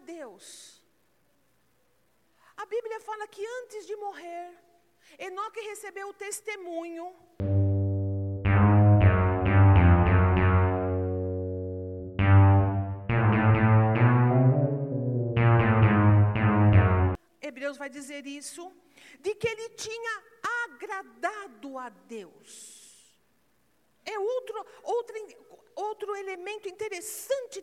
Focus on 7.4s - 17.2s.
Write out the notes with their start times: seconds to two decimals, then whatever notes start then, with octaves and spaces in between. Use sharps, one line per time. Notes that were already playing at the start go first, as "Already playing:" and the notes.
Already playing: G2
8.45 G2
8.55 G#2
9.01 F#2
9.45 G2
9.76 F2
10.06 F#2
10.36 F#2
12.19 G2
13.09 A#2
13.17 A2
13.24 G#2
13.32 A2
13.54 A2
13.95 A#2
14.00 B2
14.30 C3
14.52 D3
14.61 C#3
14.91 B2
15.14 A#2
15.37 A#2
15.59 A2
15.82 G#2
16.35 A2
16.42 G#2
16.73 F#2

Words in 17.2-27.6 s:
Hebreus vai dizer isso, de que ele tinha agradado a Deus. É outro, outro, outro elemento interessante